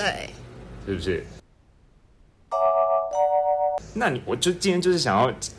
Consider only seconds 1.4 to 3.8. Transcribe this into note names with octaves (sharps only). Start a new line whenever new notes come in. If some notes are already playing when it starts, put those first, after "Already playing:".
C#5 E5 F#5 G#5 A#5 D6
D5 F#5 A#5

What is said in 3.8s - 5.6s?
那你我就今天就是想要